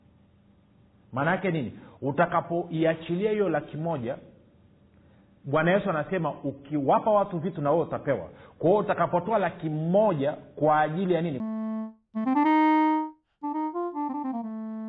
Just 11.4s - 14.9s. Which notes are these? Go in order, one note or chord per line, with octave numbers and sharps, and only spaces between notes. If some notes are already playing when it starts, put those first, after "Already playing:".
Already playing: A3
A3
C4
D4
D#4
D4
D#4
F4
D4
C4
D4
C4
A#3
A3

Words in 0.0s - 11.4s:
maana yake nini? Utakapoiachilia hiyo laki moja bwana yesu anasema ukiwapa watu vitu na wewe utapewa. Kwa hiyo utakapotoa laki moja kwa ajili ya nini?